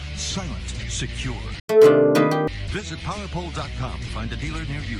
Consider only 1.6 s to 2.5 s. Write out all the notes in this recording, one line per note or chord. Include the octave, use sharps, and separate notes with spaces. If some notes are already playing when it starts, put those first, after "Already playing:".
A3
C3 D#3 D4 F4
D#3 A#3 D#4 B4
G4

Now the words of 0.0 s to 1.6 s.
silent, secure.